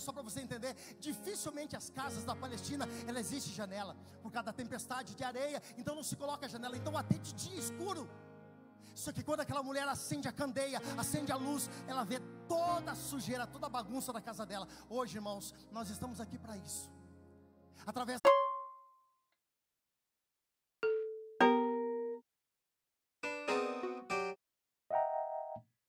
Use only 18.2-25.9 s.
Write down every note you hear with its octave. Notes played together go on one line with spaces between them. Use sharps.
C#5 C6
A4
B3 G4 A#4
D4 B4
B3 C4 D#4 G#4 A#4 D5
F#4
F#3 G4 D5
D#5 E5 F#5 G5 A#5